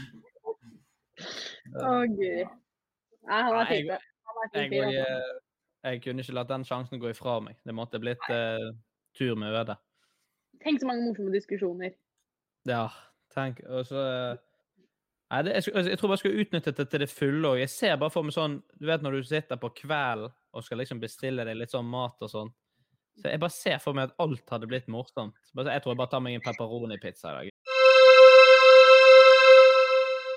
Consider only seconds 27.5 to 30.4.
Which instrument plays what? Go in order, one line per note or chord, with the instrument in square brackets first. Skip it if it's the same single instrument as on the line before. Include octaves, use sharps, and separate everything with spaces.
[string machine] C5 E6